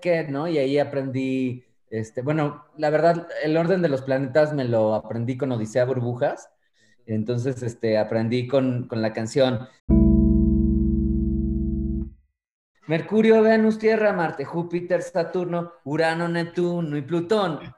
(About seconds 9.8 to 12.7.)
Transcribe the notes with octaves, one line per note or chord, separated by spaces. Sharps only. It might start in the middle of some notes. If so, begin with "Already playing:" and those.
G#1 C#2 C#3 G3 A3 E4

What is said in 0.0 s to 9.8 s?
qué, ¿no? Y ahí aprendí este, bueno, la verdad, el orden de los planetas me lo aprendí con Odisea Burbujas. Entonces, este, aprendí con, la canción